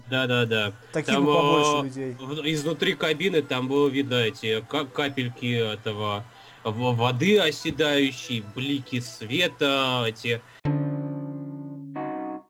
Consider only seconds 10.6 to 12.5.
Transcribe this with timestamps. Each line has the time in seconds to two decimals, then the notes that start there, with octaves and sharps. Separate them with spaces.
10.65 D3 F3 C#4 D4
11.95 C2 D#4 F#4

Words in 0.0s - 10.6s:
Да-да-да. Таких там, побольше э, людей. Изнутри кабины там было видно эти капельки этого воды оседающей, блики света, эти